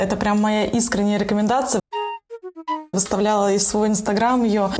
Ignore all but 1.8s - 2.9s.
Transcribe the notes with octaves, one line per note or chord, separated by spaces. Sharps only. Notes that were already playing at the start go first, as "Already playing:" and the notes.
G#4 A#5
A#4
F#4
E4
D#4 B5